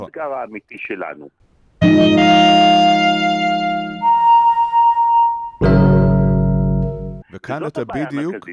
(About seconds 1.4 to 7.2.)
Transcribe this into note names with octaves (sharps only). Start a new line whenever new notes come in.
F3 G#3 D#4 D#5
F5
A#5
G#1 C#3 F#3 A#4 E5